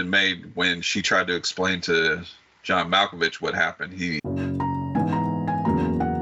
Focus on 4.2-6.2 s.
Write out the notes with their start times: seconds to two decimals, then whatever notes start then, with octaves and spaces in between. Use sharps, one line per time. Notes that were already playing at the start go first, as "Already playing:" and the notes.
4.24 F#1 F#2 C#3
4.60 A#5
4.95 G#2 E3 B3 G#5
5.12 A#5
5.48 G#5
5.65 F#1 E2 C#3 F#3 A#3 A#5
6.00 F#5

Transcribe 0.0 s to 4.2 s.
it made when she tried to explain to John Malkovich what happened. He